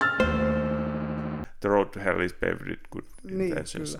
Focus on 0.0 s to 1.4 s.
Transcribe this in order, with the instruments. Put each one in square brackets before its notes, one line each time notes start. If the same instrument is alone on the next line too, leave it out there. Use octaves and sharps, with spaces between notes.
[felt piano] E6 F6 A6
[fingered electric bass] D#2 A3 [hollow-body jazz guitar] C5